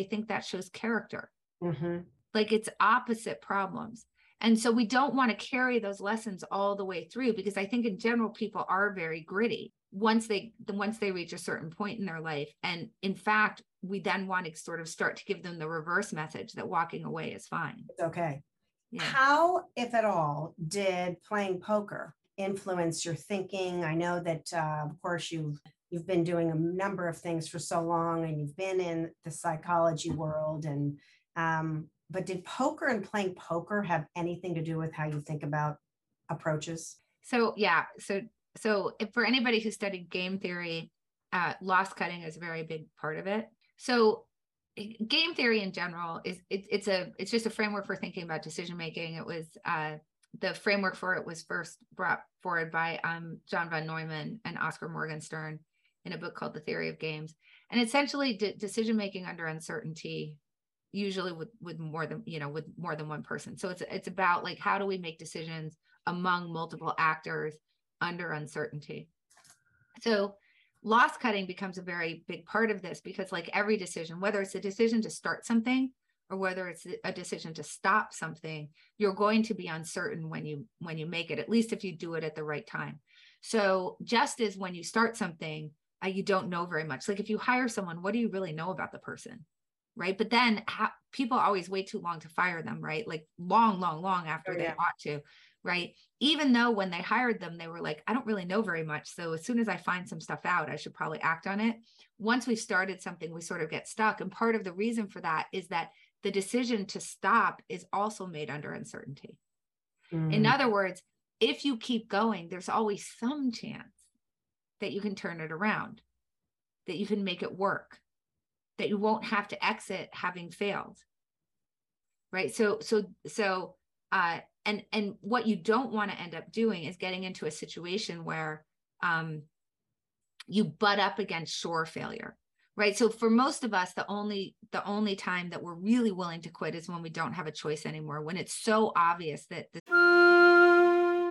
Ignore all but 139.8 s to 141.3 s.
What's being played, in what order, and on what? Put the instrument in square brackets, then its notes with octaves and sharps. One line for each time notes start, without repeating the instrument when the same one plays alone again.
[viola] F4 [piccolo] F6